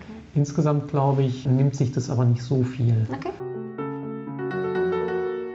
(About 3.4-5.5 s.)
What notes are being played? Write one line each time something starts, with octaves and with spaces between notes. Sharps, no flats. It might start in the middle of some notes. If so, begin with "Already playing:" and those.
Already playing: C3 F#4
A3
C#3 A4
A3
C#3
F#4
F#2 F#4
A4
F2 F#4
A4
A#3
F#4
A#3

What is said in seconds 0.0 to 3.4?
Ja, insgesamt glaube ich, nimmt sich das aber nicht so viel. Okay.